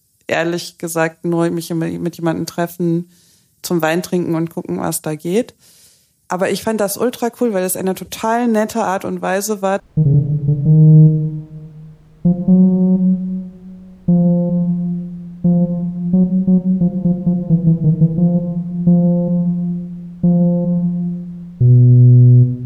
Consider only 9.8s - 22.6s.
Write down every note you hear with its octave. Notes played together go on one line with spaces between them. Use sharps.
D#3
C#3
D3
D3
D#3
F3
F#3
F3
F3
F#3
F#3
F3
F3
F3
E3
E3
D#3
E3
F3
F3
F3
B2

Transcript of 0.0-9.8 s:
ehrlich gesagt nur mich mit jemandem treffen, zum Wein trinken und gucken, was da geht. aber ich fand das ultra cool, weil es eine total nette Art und Weise war,